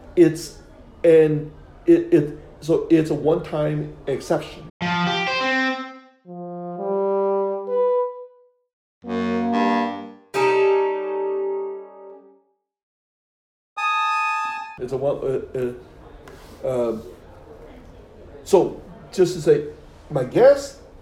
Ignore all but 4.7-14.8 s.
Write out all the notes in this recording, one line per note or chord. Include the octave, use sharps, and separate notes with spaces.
F3
G4
C5
C4
F3
G3
B4
F#2 A#3
G2
G3 C#4 D#4 A4
G#5 A5 D#6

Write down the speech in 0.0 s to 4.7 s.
it's and it, it so it's a one-time exception.